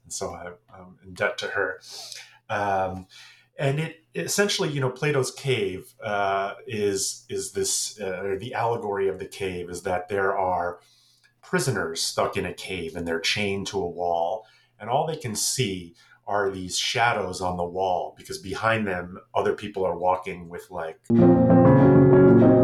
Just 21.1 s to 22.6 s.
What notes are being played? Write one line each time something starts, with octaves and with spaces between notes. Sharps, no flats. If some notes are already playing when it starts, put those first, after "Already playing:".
Already playing: A#2
F3 C4
A#2
F3 C4
C#3
F#3 C#4
C#3
F#3 C#4
A#2
F#3 C4 D#4